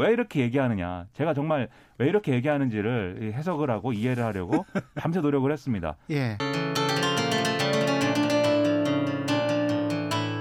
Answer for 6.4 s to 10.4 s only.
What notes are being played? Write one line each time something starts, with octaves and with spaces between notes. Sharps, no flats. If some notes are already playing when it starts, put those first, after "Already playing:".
Already playing: C#3 A4
E3
C#3 A4
G4
F3
F4
A#2 A#3
A3
F3
A3
C#3 G3
A3
F3
C#4
A#2 D4
D4
F3
D4
A2 E4
F3
C#3
F3
A#2 D4
F3
A2
E3
A2 E4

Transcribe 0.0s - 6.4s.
왜 이렇게 얘기하느냐? 제가 정말 왜 이렇게 얘기하는지를 해석을 하고 이해를 하려고 밤새 노력을 했습니다. 예.